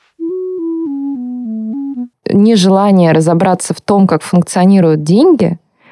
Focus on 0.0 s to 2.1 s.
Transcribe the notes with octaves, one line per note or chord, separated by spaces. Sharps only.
E4
F#4
E4
C#4
B3
A3
C#4
B3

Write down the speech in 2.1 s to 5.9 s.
Нежелание разобраться в том, как функционируют деньги,